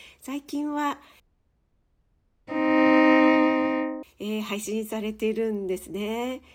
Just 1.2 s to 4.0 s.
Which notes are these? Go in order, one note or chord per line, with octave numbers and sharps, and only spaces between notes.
C4 D#4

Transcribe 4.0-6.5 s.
えー配信されているんですね。